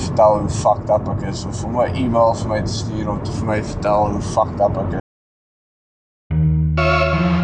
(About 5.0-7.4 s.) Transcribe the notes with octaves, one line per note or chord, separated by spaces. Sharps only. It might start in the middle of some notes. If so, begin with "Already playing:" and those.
D#2
F4 C#5 E5
E2 F3